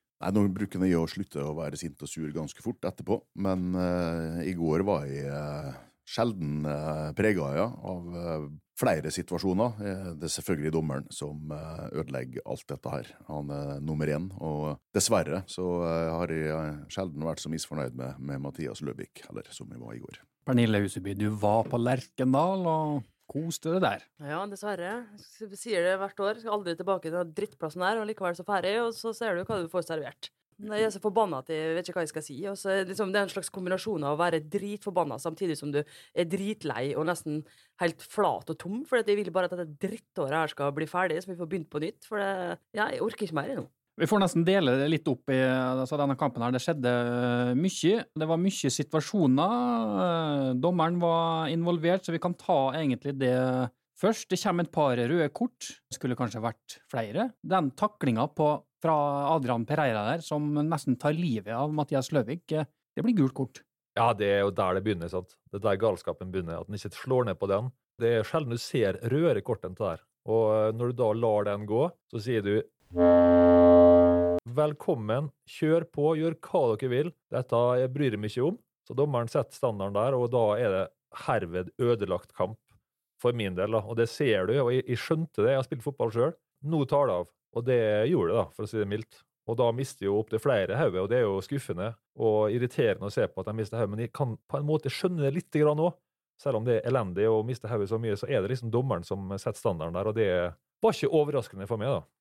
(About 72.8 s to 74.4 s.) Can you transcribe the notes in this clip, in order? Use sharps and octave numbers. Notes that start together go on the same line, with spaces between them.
F2